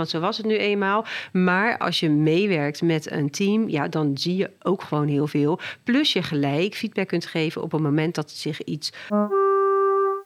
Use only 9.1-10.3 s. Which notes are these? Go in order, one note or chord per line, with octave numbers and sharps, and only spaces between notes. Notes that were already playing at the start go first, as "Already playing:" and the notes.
G#3
G4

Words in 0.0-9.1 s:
Want zo was het nu eenmaal. Maar als je meewerkt met een team. Ja, dan zie je ook gewoon heel veel. Plus je gelijk feedback kunt geven op het moment dat het zich iets